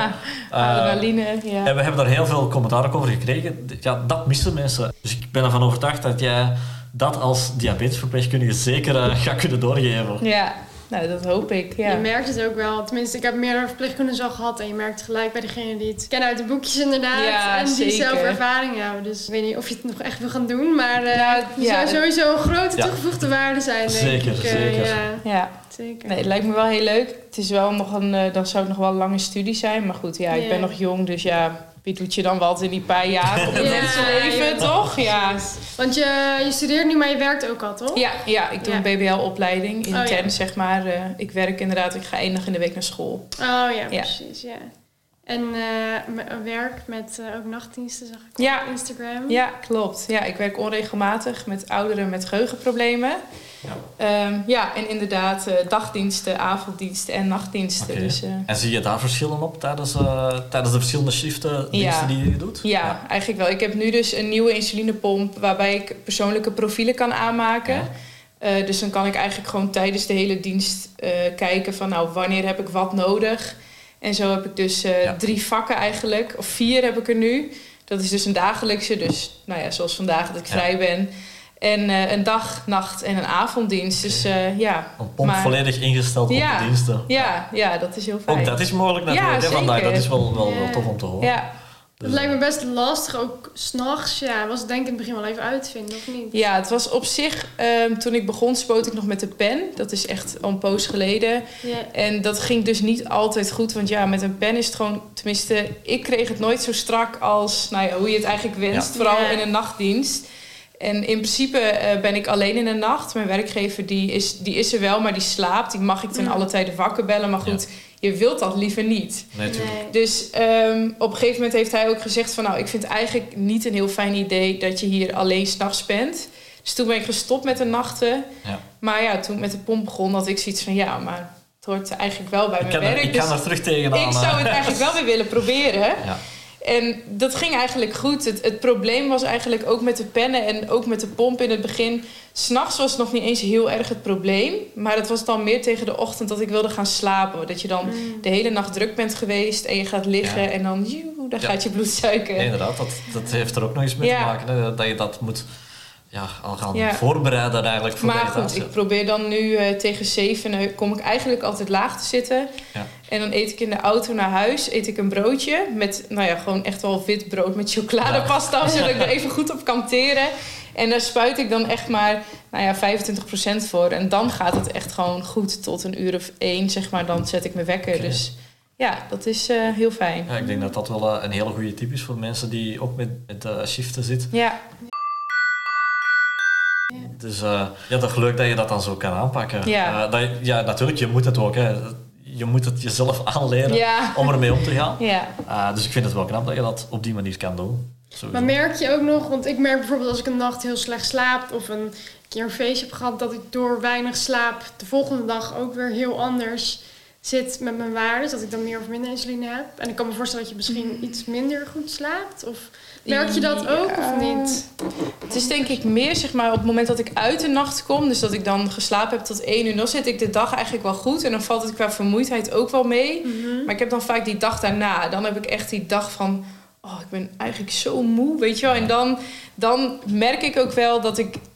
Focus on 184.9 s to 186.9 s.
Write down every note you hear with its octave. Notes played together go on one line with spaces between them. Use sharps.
D6
F#6 B6
D6
F#6 B6
G6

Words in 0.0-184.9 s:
ja. Eh, adrenaline, ja. en we hebben daar heel veel commentaar over gekregen. Ja, dat missen mensen. Dus ik ben ervan overtuigd dat jij dat als diabetesverpleegkundige zeker gaat kunnen doorgeven. Ja, nou, dat hoop ik, ja. Je merkt het ook wel. Tenminste, ik heb meerdere verpleegkundigen al gehad. En je merkt gelijk bij degene die het kennen uit de boekjes inderdaad. Ja, en die zeker. zelf ervaring hebben. Dus ik weet niet of je het nog echt wil gaan doen. Maar eh Ja, er ja. zou sowieso een grote Ja. toegevoegde waarde zijn, denk Zeker, ik. Eh, zeker. ja, Ja, zeker. nee, het lijkt me wel heel leuk. Het is wel nog een, eh, dan zou het nog wel een lange studie zijn. Maar goed, ja, ik Ja. ben nog jong, dus ja, wie doet je dan wat in die paar jaar op het Ja, mensenleven, ja, toch? Ja. Want je, je studeert nu, maar je werkt ook al, toch? Ja, ja, ik doe Ja. een BBL-opleiding intern, Oh, ja. zeg maar. Eh, ik werk inderdaad, ik ga één dag in de week naar school. Oh ja, Ja. precies. Ja. En eh, m- werk met eh, ook nachtdiensten, zag ik Ja. op Instagram. Ja, klopt. Ja, ik werk onregelmatig met ouderen met geheugenproblemen. Ja. Ehm, ja, en inderdaad eh, dagdiensten, avonddiensten en nachtdiensten. Dus, eh, En zie je daar verschillen op tijdens, eh, tijdens de verschillende shiften Ja. die je doet? ja, eigenlijk wel. Ik heb nu dus een nieuwe insulinepomp waarbij ik persoonlijke profielen kan aanmaken. Ja. Eh, dus dan kan ik eigenlijk gewoon tijdens de hele dienst eh, kijken van nou, wanneer heb ik wat nodig. En zo heb ik dus eh, Ja. drie vakken eigenlijk, of vier heb ik er nu. Dat is dus een dagelijkse, dus nou ja, zoals vandaag dat ik Ja. vrij ben. En eh, een dag, nacht en een avonddienst. Dus eh, ja. Een pomp Maar- volledig ingesteld Ja. op de diensten. Ja, ja, dat is heel fijn. Ook dat is mogelijk natuurlijk. Ja, hè, vandaag. Dat is wel, wel, wel tof om te horen. Ja, Het lijkt me best lastig, ook s'nachts. Ja, was het denk ik in het begin wel even uitvinden, of niet? ja, het was op zich... ehm, toen ik begon spoot ik nog met de pen. Dat is echt al een poos geleden. Ja. En dat ging dus niet altijd goed. Want ja, met een pen is het gewoon... Tenminste, ik kreeg het nooit zo strak als nou ja, hoe je het eigenlijk wenst. Ja. Vooral in een nachtdienst. En in principe eh, ben ik alleen in de nacht. Mijn werkgever die is, die is er wel, maar die slaapt. Die mag ik ten alle tijden wakker bellen. Maar goed, je wilt dat liever niet. nee. Dus ehm, op een gegeven moment heeft hij ook gezegd van... nou, ik vind het eigenlijk niet een heel fijn idee dat je hier alleen s'nachts bent. Dus toen ben ik gestopt met de nachten. Ja. Maar ja, toen ik met de pomp begon, had ik zoiets van... ja, maar het hoort eigenlijk wel bij Ik mijn kan, er, werk. ik dus kan er terug tegenaan. ik zou het eigenlijk wel weer willen proberen. Ja. En dat ging eigenlijk goed. Het, het probleem was eigenlijk ook met de pennen en ook met de pomp in het begin. S'nachts was het nog niet eens heel erg het probleem. Maar het was dan meer tegen de ochtend dat ik wilde gaan slapen. Dat je dan Mm. de hele nacht druk bent geweest en je gaat liggen Ja. en dan, joe, Ja. gaat je bloedsuiker. Nee, inderdaad, dat, dat heeft er ook nog eens mee Ja. te maken. Hè, dat je dat moet ja, al gaan Ja. voorbereiden eigenlijk voor Maar goed, ik probeer dan nu eh, tegen zeven, eh, kom ik eigenlijk altijd laag te zitten. Ja. En dan eet ik in de auto naar huis, eet ik een broodje met, nou ja, gewoon echt wel wit brood met chocoladepasta, zodat ik er even goed op kan teren. En daar spuit ik dan echt maar, nou ja, 25% voor. En dan gaat het echt gewoon goed tot een uur of één, zeg maar. Dan zet ik mijn wekker. Dus ja, dat is eh, heel fijn. Ja, ik denk dat dat wel eh, een hele goede tip is voor mensen die ook met, met eh, shiften zitten. Ja.